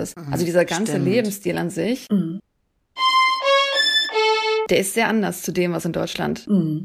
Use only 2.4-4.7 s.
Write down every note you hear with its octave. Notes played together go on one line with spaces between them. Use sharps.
C6
C#5
A6
A4